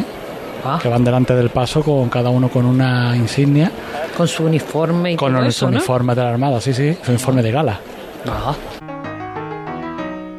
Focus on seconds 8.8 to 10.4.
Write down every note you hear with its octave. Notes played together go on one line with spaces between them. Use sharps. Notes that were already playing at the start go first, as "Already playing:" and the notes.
Already playing: D#3
C#4
G#1 D#4
F#4
D#3 A4
G#4
E2 F#4
E4
F#3 D#4